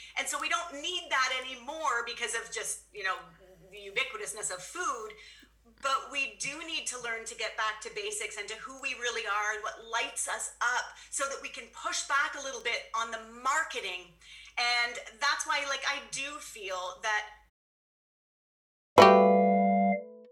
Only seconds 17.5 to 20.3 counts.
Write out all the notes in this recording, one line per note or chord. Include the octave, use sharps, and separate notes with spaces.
G3 A3 F#4 G4 B4 F5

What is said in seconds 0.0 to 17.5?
And so we don't need that anymore because of just, you know, the ubiquitousness of food. But we do need to learn to get back to basics and to who we really are and what lights us up so that we can push back a little bit on the marketing. And that's why, like, I do feel that